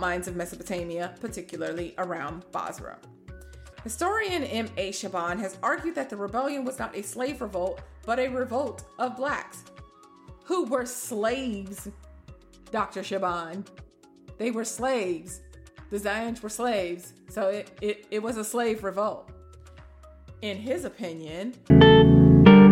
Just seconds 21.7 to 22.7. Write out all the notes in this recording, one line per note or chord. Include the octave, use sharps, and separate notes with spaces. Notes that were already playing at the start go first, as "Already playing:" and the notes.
Already playing: E2 C#3 F#3 A3
A4
D3 G3 A#4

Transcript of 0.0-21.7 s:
mines of Mesopotamia, particularly around Basra. Historian M.A. Shaban has argued that the rebellion was not a slave revolt, but a revolt of blacks who were slaves. Dr. Shaban. They were slaves. The Zanj were slaves, so it, it, it was a slave revolt. In his opinion,